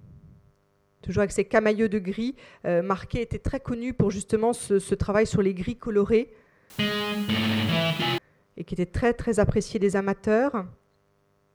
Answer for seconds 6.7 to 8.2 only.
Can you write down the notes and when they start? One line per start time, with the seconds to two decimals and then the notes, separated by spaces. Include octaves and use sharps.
6.79 G#3
7.29 G#2 A3
7.68 E3 E4
8.00 F4 G#5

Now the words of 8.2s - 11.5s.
et qui était très très apprécié des amateurs.